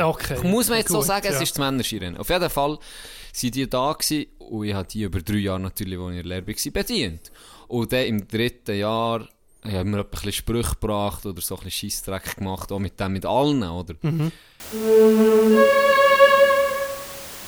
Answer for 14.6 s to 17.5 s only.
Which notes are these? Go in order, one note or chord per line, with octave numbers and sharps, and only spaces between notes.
A3
C#5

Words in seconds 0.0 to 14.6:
Okay. Muss man jetzt so Gut, sagen, es ja. ist das Männer-Skirennen. Auf jeden Fall sind die da gewesen und ich habe die über drei Jahre natürlich, wo ich in der Lehre war, bedient. Und dann im dritten Jahr ich habe immer ein bisschen Sprüche gebracht oder so ein bisschen Scheissdreck gemacht, auch mit dem, mit allen, oder?